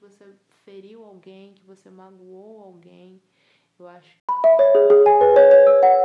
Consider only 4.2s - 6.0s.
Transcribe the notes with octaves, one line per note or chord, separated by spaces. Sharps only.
B5
E5
C#5
G#4
G#4
G#5
B4
C#5
C#5
E6
F#5